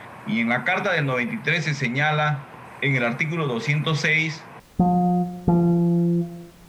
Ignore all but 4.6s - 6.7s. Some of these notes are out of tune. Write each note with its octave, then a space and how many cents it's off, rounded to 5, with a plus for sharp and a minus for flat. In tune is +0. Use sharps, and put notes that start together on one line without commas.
F3 +35
F3 -30